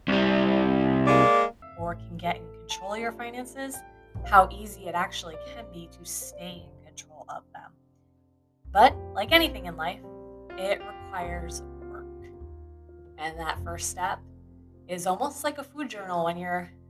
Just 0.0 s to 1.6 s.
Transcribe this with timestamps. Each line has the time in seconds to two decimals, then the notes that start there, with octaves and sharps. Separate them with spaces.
0.08 C2 G3
1.07 G#3 A#3 D5